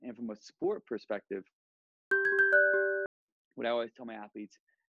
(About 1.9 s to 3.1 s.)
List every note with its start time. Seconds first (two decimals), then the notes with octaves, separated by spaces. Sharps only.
2.11 G4 G6
2.25 G#6
2.32 G4
2.39 G6
2.52 D5 F#6
2.74 G4